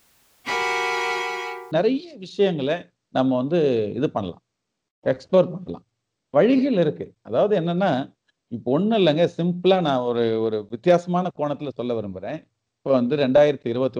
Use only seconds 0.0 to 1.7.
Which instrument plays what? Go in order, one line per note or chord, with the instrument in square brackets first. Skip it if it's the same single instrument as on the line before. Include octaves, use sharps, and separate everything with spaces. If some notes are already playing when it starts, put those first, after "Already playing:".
[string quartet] F#4 G4 A#4 G#5 B5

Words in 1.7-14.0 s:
நிறைய விஷயங்களை நம்ம வந்து இது பண்ணலாம். எக்ஸ்ப்ளோர் பண்ணலாம். வழிகள் இருக்குது அதாவது என்னென்னா இப்போ ஒன்றும் இல்லைங்க. சிம்பிளாக நான் ஒரு ஒரு வித்தியாசமான கோணத்தில் சொல்ல விரும்புகிறேன் இப்போ வந்து ரெண்டாயிரத்தி இருபத்தி